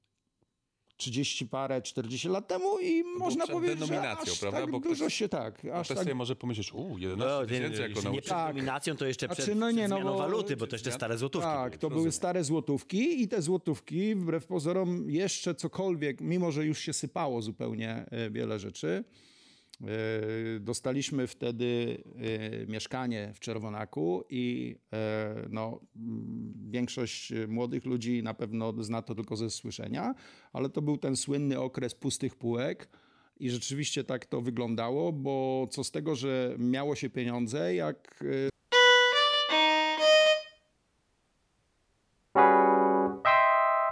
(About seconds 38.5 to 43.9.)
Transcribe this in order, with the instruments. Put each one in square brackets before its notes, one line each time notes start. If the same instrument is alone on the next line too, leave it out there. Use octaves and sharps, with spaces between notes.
[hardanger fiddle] B4
D5
D#4
D#5
[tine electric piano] G3 C#4 F#4 G#4 B4
D#5 E5 G5 C6 D#6 E6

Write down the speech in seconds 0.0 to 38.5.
30 parę, 40 lat temu i można powiedzieć, że denominacją, aż prawda? tak Bo dużo ktoś- się tak, aż Ktoś tak sobie może pomyśleć, u, 11 No, nie, tysięcy jako nie przed Tak. dominacją, to jeszcze Znaczy, przed, no nie, przed no zmianą bo- waluty, bo to jeszcze stare złotówki. Tak, to były. były stare złotówki i te złotówki, wbrew pozorom, jeszcze cokolwiek, mimo że już się sypało zupełnie e, wiele rzeczy. E, Dostaliśmy wtedy e, mieszkanie w Czerwonaku i e, no, mm, większość młodych ludzi na pewno zna to tylko ze słyszenia, ale to był ten słynny okres pustych półek. I rzeczywiście tak to wyglądało, bo co z tego, że miało się pieniądze, jak e,